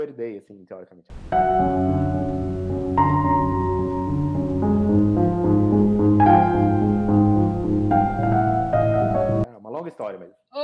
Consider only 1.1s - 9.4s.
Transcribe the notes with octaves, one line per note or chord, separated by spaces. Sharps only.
F#3 E5 F#5
F#2
D3
F#2
F#3
F#2
D3 A#5 C6
F#2
F#3
F#2
D3
F#2
G#3
G#2
F3
G#2
G#3
G#2
G#5
F3 F5 G5
G#2
G#3
G#2
F3
G#2
G3 F5 G5
A2 F5
E5 F#5
E3
A2 D#5 F5
E5 F#5
G3
C#5 D#5
A2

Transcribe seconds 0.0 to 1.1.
herdei, assim, teoricamente.